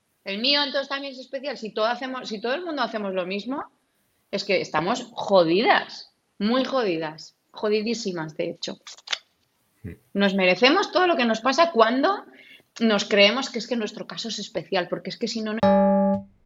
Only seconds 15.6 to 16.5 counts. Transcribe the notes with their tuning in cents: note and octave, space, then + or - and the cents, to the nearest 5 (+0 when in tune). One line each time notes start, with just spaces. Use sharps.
G3 +0 D5 +0 G#5 +0